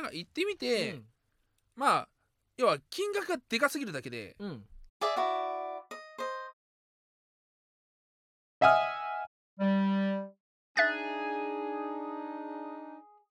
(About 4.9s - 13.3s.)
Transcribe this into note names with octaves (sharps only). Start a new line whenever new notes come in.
G#4 D5 E5
E4 F#4 D5
D#5
C5 D#5
D#5 E5 F#5 G#5 D#6 F6
G3
D4 D#4 G#4 E5 F#6 A6